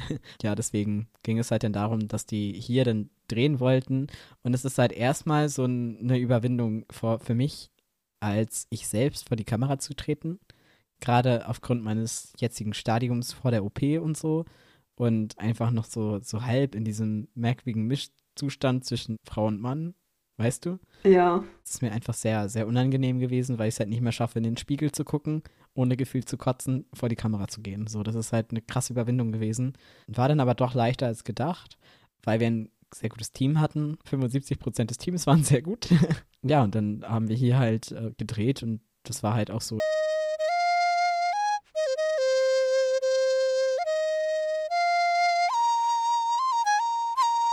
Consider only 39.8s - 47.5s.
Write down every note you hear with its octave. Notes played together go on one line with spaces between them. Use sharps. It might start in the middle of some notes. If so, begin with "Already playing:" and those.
Already playing: D#5
D#5
F5
G#5
D#5
C5
D#5
C5
C5
F5
D#5
F5
C6
A#5
C6
A#5
G#5
A#5
C6
A#5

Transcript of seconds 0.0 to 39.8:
ja, deswegen ging es halt dann darum, dass die hier dann drehen wollten. Und es ist halt erstmal so eine Überwindung für, mich, als ich selbst vor die Kamera zu treten gerade aufgrund meines jetzigen Stadiums vor der OP und so und einfach noch so, so halb in diesem merkwürdigen Mischzustand zwischen Frau und Mann, weißt du? Ja. Es ist mir einfach sehr, sehr unangenehm gewesen, weil ich es halt nicht mehr schaffe, in den Spiegel zu gucken, ohne Gefühl zu kotzen, vor die Kamera zu gehen. So, das ist halt eine krasse Überwindung gewesen. War dann aber doch leichter als gedacht, weil wir ein sehr gutes Team hatten. 75 Prozent des Teams waren sehr gut. ja, und dann haben wir hier halt äh, gedreht und das war halt auch so